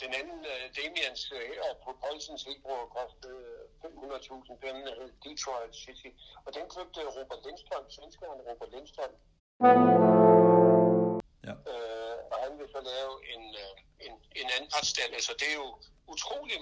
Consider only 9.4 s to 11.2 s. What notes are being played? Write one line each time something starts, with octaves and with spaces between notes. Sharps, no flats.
A2 F3 B3
A3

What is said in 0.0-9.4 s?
den anden, uh, Damians uh, og Propulsens lillebror kostede 500.000. Den hed Detroit City. Og den købte Robert Lindstrøm, svenskeren Robert Lindstrøm.